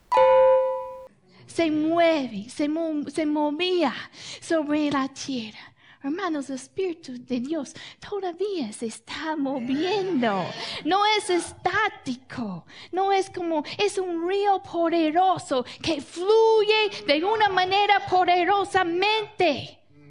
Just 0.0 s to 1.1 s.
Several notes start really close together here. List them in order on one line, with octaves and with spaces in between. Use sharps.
B5 A5 C5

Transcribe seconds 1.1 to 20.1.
Se mueve, se, movía sobre la tierra, Hermanos, el Espíritu de Dios todavía se está moviendo. No es estático. No es como, es un río poderoso que fluye de una manera poderosamente.